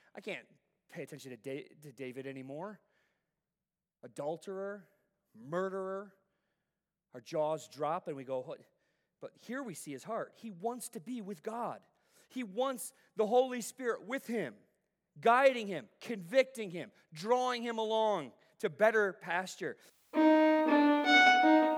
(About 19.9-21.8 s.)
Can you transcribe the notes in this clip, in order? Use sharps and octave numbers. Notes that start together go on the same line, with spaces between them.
D#4
D4
F#5
D#4